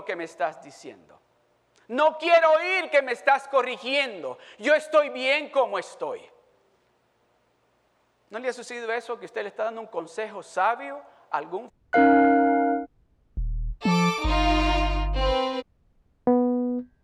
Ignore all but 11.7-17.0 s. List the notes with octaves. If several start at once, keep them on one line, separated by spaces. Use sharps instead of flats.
C#4 D#4 A#4 F5 F#6
D#1
F3 A4 D6
G1 D#4 F4
C4 B4
B3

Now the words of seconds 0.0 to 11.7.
que me estás diciendo. No quiero oír que me estás corrigiendo. Yo estoy bien como estoy. ¿No le ha sucedido eso que usted le está dando un consejo sabio algún